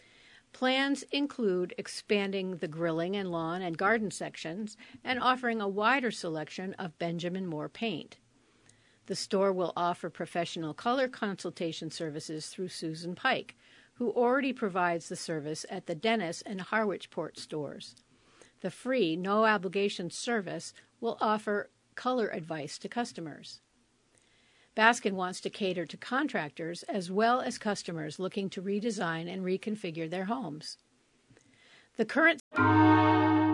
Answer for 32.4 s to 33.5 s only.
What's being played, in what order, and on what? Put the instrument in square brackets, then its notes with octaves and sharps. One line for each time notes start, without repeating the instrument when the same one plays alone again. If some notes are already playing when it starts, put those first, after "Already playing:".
[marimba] G#2 C4 F6 [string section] D#4 F#4 A4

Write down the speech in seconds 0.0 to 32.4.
Plans include expanding the grilling and lawn and garden sections and offering a wider selection of Benjamin Moore paint. The store will offer professional color consultation services through Susan Pike, who already provides the service at the Dennis and Harwichport stores. The free, no obligation service will offer color advice to customers. Baskin wants to cater to contractors as well as customers looking to redesign and reconfigure their homes. The current